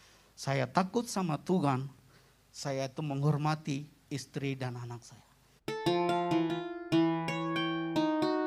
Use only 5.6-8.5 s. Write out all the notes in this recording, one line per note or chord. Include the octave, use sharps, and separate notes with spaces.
A4
F3
F5
E3
F4
E3
C#5
G5
D#4
F#4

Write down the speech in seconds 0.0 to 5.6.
Saya takut sama Tuhan, saya itu menghormati istri dan anak saya.